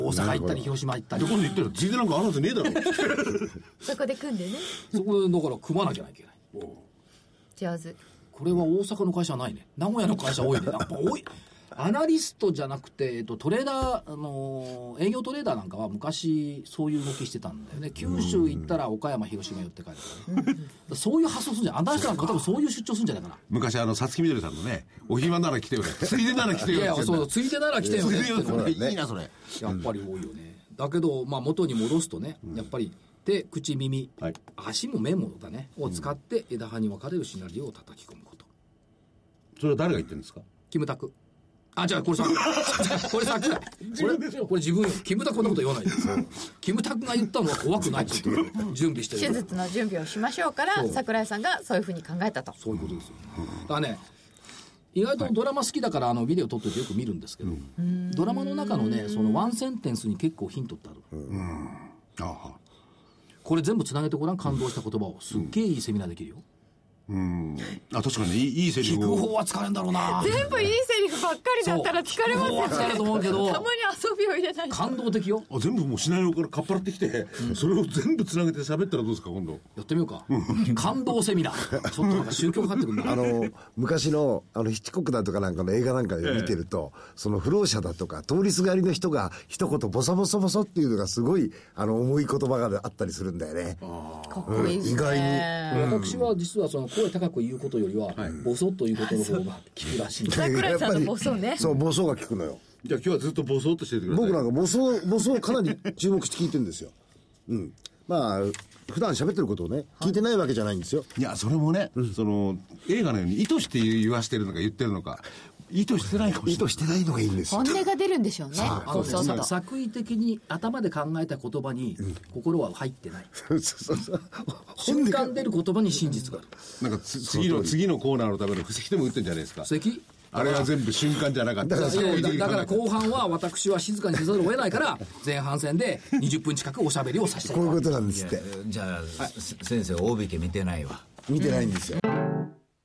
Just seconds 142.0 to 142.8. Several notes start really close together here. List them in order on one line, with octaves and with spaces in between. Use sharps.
A3 C3 D#3 F#3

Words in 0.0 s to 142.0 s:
大阪行ったり、広島行ったりで、。今度言ったら、ついでなんかあるはずねえだろ。そこで組んでねそこで、だから組まなきゃいけない。上手これは大阪の会社はないね。名古屋の会社多いね。やっぱ多い。アナリストじゃなくて、えっと、トレーダー、あのー営業トレーダーなんかは昔そういう動きしてたんだよね。九州行ったら岡山、広島寄って帰るからね。そういう発想するんじゃん。アナリストなんか多分そういう出張するんじゃないかな。昔、あの、さつきみどりさんのね、お暇なら来て よね。ついでなら来てよいやいや、そう、つついでなら来てよねってのね。いいな、それ。やっぱり多いよね。だけど、まあ元に戻すとね、やっぱり手、口、耳、はい足も目もだね、を使って枝葉に分かれるシナリオを叩き込むこと。それは誰が言ってるんですか？キムタク。あ、じゃあこれさ、これさっきだ。これ、これ自分よ。キムタクこんなこと言わないでキムタクが言ったのは怖くないって準備してる。手術の準備をしましょうから桜井さんがそういうふうに考えたとそういうことですよ。だからね、意外とドラマ好きだから、あの、ビデオ撮っててよく見るんですけど、ドラマの中のね、そのワンセンテンスに結構ヒントってある。ああ。これ全部つなげてごらん、感動した言葉を。すっげえいいセミナーできるよ。あ、確かにね、いいいいセリ聞くフを。方は疲れるんだろうな。全部いいセリフばっかりだったら疲れますよそう聞く方は疲れると思うけどたまに遊びを入れないと感動的よ。あ全部もうシナリオからかっぱらってきて、それを全部つなげて喋ったらどうですか、今度。やってみようか。感動セミナー。ちょっとなんか宗教かかってくるな。あの、昔の、あの、ヒッチコックだとかなんかの映画なんかで見てると、その不老者だとか、通りすがりの人が一言ボソボソボソっていうのがすごい、あの、重い言葉があったりするんだよね。かっこいいですね意外私は実はその声高く言うことよりは、ボソッということの方が効くらしいんだ。桜井さんのボソねそう、ボソが聞くのよ。じゃあ今日はずっとボソっとしててください。僕なんかボソ、ボソをかなり注目して聞いてるんですよ。うん。まあ、普段喋ってることをね、聞いてないわけじゃないんですよ。いや、それもね、その、映画のように意図して言わしてるのか言ってるのか、意図してないかもし意れない。図してないのがいいんですよ本。音が出るんでしょうねあのねそうそう作為的に頭で考えた言葉に心は入ってない。そうそうそう。瞬間出る言葉に真実がある。なんかつ次の、次のコーナーのための布石でも打ってんじゃないですか。布石？あれは全部瞬間じゃなかった。だだからこ後半は私は静かにせざるを得ないから、前半戦で20分近くおしゃべりをさせてこういうことなんですって。じゃあ、せ先生、大引け見てないわ。見てないんですよ。